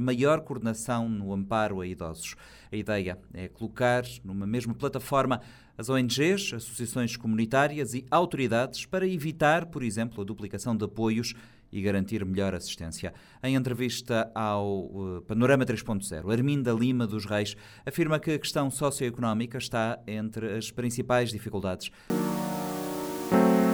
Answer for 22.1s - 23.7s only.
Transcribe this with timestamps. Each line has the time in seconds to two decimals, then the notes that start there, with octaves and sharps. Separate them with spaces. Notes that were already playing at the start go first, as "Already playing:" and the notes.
Already playing: D#3 F#3 A#3 D4
23.32 F#3 A3 C4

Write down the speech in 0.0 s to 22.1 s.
maior coordenação no amparo a idosos. A ideia é colocar numa mesma plataforma as ONGs, associações comunitárias e autoridades para evitar, por exemplo, a duplicação de apoios e garantir melhor assistência. Em entrevista ao uh, Panorama 3.0, Arminda Lima dos Reis afirma que a questão socioeconómica está entre as principais dificuldades